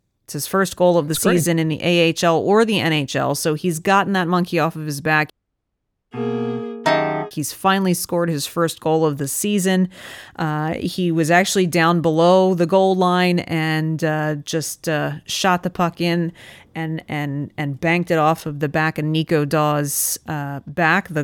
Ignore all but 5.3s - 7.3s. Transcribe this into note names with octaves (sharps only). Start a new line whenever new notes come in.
B2 A#3 G#4
F#2 D#3 D#4 G4 G#4 E5 A5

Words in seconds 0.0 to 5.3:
It's his first goal of the That's season great. in the AHL or the NHL. So he's gotten that monkey off of his back.